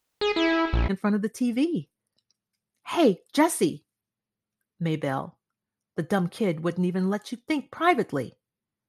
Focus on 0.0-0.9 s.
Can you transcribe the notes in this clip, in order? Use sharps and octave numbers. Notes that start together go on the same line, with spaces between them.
G#4
E4
A#1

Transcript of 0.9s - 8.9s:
in front of the TV. Hey, Jesse! Maybelle, the dumb kid wouldn't even let you think privately.